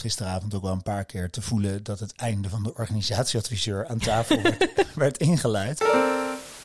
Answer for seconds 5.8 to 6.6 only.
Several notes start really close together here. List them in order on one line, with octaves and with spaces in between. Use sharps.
A4 A#4 D5 C4